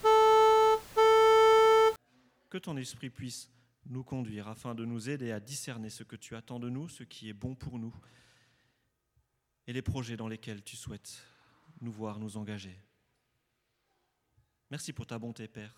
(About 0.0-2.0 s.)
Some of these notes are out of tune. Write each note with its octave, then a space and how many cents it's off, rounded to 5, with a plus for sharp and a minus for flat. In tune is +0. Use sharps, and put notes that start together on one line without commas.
A4 -5
A4 +10